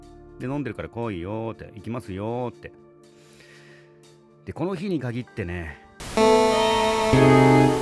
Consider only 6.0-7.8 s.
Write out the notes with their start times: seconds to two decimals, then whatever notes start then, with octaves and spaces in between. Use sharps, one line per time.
6.17 A3 B3 A4
6.52 D#5 A#5
7.13 C3 D#4 F#4 G#4 A4